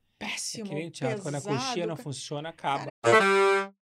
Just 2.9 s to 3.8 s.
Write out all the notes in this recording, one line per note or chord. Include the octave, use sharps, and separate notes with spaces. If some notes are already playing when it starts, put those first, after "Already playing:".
A#2
A3
G3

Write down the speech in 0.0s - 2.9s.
péssimo. É que nem teatro, quando a coxinha não pesado. funciona, acaba.